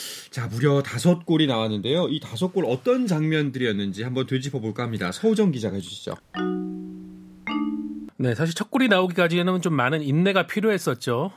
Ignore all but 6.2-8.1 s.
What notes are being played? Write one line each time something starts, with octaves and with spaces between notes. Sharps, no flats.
F#3 D#4 F#4
A3 D4 D#4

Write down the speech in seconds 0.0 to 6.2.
자, 무려 다섯 골이 나왔는데요. 이 다섯 골 어떤 장면들이었는지 한번 되짚어 볼까 합니다. 서우정 기자가 해 주시죠.